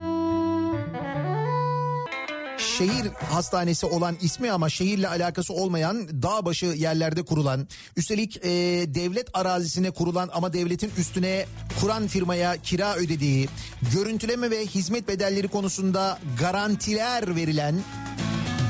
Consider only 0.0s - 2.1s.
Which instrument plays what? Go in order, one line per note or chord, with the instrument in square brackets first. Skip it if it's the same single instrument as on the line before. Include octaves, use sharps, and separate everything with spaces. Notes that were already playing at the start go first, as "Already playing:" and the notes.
Already playing: [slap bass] F#2 [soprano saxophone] E4
[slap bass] G2
[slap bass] A2 [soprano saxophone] D4
[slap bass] E3
[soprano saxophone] B3
[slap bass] E3 [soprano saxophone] C#4 D4
[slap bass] D3 [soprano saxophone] D4
[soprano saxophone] F#4
A4
B4